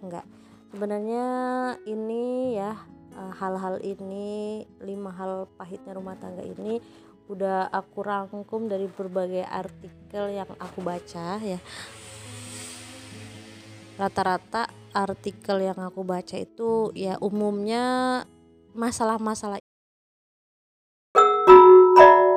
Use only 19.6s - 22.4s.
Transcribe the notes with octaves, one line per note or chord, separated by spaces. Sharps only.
G#4 A#4 F#5 E6
F#4 A#5 B5 E6
D5 E5 F#5 A#5 B5